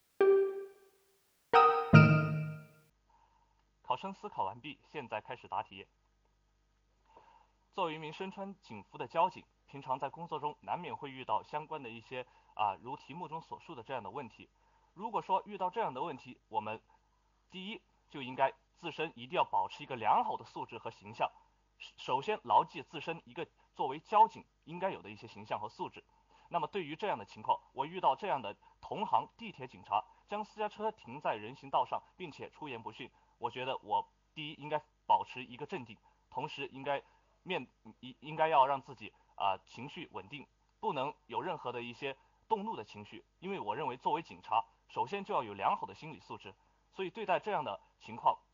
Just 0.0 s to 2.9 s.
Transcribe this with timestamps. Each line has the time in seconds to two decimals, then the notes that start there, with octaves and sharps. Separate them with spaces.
0.21 G4
1.53 A#4 F#5 G5 D#6 E6
1.93 A2 D#3 D#5 F6 D7 E7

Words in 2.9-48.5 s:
考生思考完毕，现在开始答题。作为一名身穿警服的交警，平常在工作中难免会遇到相关的一些啊，如题目中所述的这样的问题。如果说遇到这样的问题，我们第一就应该自身一定要保持一个良好的素质和形象。首先牢记自身一个作为交警应该有的一些形象和素质。那么对于这样的情况，我遇到这样的同行地铁警察将私家车停在人行道上，并且出言不逊，我觉得我第一应该保持一个镇定，同时应该。面应应该要让自己啊情绪稳定，不能有任何的一些动怒的情绪，因为我认为作为警察，首先就要有良好的心理素质。所以对待这样的情况，